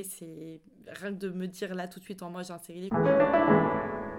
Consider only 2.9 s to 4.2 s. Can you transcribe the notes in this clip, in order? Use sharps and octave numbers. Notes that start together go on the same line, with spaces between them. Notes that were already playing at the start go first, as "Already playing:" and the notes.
A2 E3 G#3
C#4
D4
E4
A2 E3 G#3